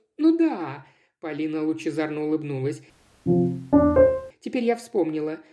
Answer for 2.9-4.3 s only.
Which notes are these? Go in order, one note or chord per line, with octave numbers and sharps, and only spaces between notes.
C3 F3 C4
E2 D4
C5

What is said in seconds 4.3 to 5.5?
«Теперь я вспомнила.